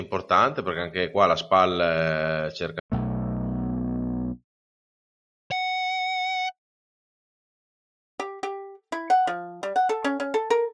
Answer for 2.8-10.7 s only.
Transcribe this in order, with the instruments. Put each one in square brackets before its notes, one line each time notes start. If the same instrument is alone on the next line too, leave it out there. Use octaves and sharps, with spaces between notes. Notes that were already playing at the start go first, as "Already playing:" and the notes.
[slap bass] B1 B2 A3
[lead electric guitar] F#5
[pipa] G4
G4
E4
F#5
F3
G3
F#5
A4
C#4
C#4
A4
A#4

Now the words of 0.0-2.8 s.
importante perché anche qua la Spal eh, cerca